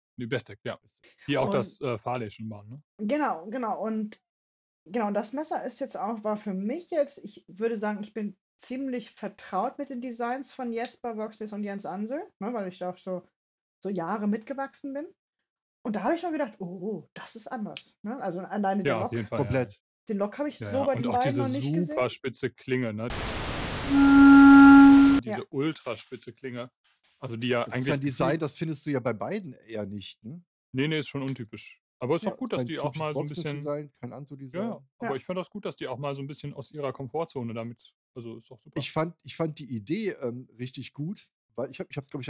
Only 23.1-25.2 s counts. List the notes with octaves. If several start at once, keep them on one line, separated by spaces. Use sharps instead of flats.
C#4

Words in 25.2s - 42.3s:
diese ultra spitze Klinge. Also die ja das eigentlich. Ist ein Design, das findest du ja bei beiden eher nicht, ne? Nee, nee, ist schon untypisch. Aber es ist ja, doch gut, dass die auch mal so ein bisschen. Design, kein Anto-Design. Ja, aber ja. ich fand das gut, dass die auch mal so ein bisschen aus ihrer Komfortzone damit. Also ist doch super. Ich fand, ich fand die Idee ähm, richtig gut, weil ich habe es, glaube ich,